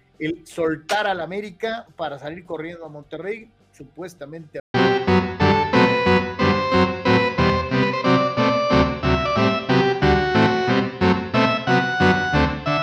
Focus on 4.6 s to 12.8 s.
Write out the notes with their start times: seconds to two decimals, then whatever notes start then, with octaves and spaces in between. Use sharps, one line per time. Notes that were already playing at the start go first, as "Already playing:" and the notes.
4.74 B2 F#3 C4 G4
5.07 F#2 F#3 B3
5.40 F#2 D3 G3 A4
5.73 B2 F#3 A3 C4 B4
6.06 F#2 F#3 B3
6.39 F#2 D3 G3 B3 C5
6.72 F#2 F#3 C4
7.05 A2 F#3 C4 B4
7.38 E2 B2 G3 C5
7.71 C3 G3 B3
7.82 B4
7.93 C5
8.04 C3 F#3 C4 D5
8.37 B2 A3 C4 D5
8.70 D2 C3 F#3 A3 C4
9.03 D2 C3 F#3 E5
9.25 D5
9.36 A2 G3 C4 E5
9.69 C3 F#3 B3 G4
10.02 D2 D3 G3 F#4
10.34 A2 E3 A3 C4
10.67 B2 G3 C4
11.01 F#2 F#3 A3 C4
11.34 B2 A3 C4 E5
11.67 C3 F#3 B3 F#5
12.00 F#2 D3 F#3 B3
12.33 D2 D3 A3 C4
12.66 D3 E5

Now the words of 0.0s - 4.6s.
soltar al América para salir corriendo a Monterrey, supuestamente